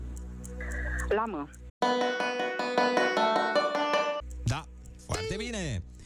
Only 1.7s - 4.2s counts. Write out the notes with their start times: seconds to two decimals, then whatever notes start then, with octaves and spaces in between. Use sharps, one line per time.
1.82 B3
2.01 F#4
2.20 B3
2.39 F#4
2.59 B3
2.78 B3
2.97 F#4
3.17 A3
3.36 F#4
3.55 D5
3.75 D4
3.93 D5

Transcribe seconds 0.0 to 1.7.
Lamă.